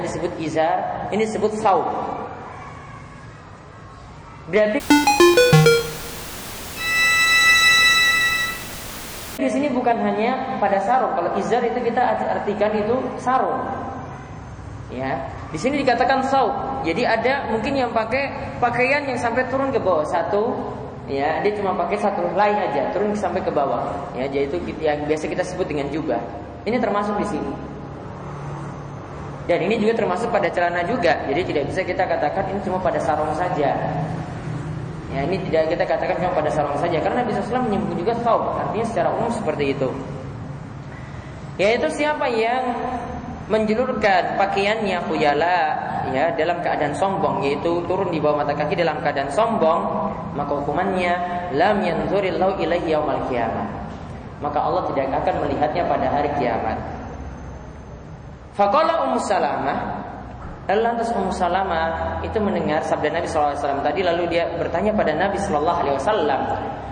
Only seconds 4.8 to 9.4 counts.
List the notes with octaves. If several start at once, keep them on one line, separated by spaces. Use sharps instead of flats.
D4
G#5
F4
B4
D#3
A#4
E6 B6